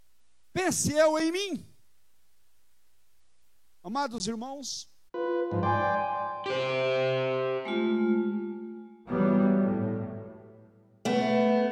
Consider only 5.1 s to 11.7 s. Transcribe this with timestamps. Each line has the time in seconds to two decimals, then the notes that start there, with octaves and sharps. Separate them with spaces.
5.14 F4 B4
5.51 G#2 F3
5.63 D5 G5 G#5 C6
6.46 G4 C5
7.65 G#3 A3 F4
9.08 E3 F#3 G3 B3
9.61 A2
11.05 A3 B3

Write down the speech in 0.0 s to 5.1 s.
pense eu em mim. Amados irmãos,